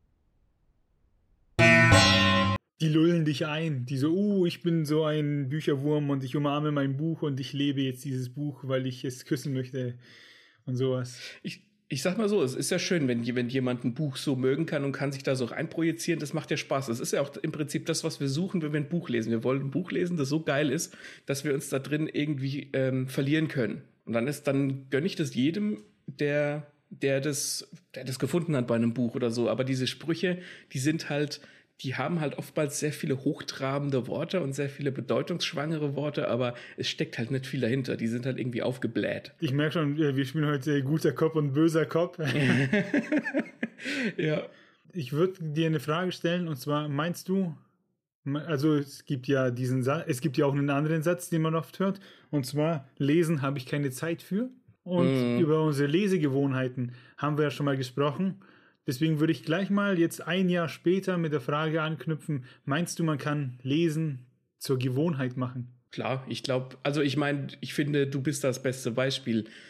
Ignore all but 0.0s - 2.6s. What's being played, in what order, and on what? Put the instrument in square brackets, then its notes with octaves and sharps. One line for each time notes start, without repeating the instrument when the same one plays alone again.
[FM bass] A#2 [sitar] E3
[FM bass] G2 [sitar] C4 C#4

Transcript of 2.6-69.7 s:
die lullen dich ein. Die so, uh, ich bin so ein Bücherwurm und ich umarme mein Buch und ich lebe jetzt dieses Buch, weil ich es küssen möchte und sowas. Ich, ich sag mal so, es ist ja schön, wenn, wenn jemand ein Buch so mögen kann und kann sich da so reinprojizieren, das macht ja Spaß. Das ist ja auch im Prinzip das, was wir suchen, wenn wir ein Buch lesen. Wir wollen ein Buch lesen, das so geil ist, dass wir uns da drin irgendwie ähm, verlieren können. Und dann ist, dann gönne ich das jedem, der, der das, der das gefunden hat bei einem Buch oder so. Aber diese Sprüche, die sind halt, die haben halt oftmals sehr viele hochtrabende Worte und sehr viele bedeutungsschwangere Worte, aber es steckt halt nicht viel dahinter. Die sind halt irgendwie aufgebläht. Ich merke schon, wir spielen heute guter Kopf und böser Kopf. ja. Ich würde dir eine Frage stellen und zwar meinst du, also es gibt ja diesen Satz, es gibt ja auch einen anderen Satz, den man oft hört, und zwar lesen habe ich keine Zeit für. Und mm. über unsere Lesegewohnheiten haben wir ja schon mal gesprochen. Deswegen würde ich gleich mal jetzt ein Jahr später mit der Frage anknüpfen, meinst du, man kann Lesen zur Gewohnheit machen? Klar, ich glaube, also ich meine, ich finde, du bist das beste Beispiel.